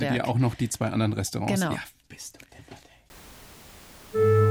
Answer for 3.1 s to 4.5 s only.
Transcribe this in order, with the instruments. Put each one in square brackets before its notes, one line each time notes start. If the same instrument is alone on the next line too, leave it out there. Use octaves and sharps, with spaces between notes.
[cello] G#2 [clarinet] A4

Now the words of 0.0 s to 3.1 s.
Da hattet ihr auch noch die zwei anderen Restaurants. Genau. Ja, bist du deppert.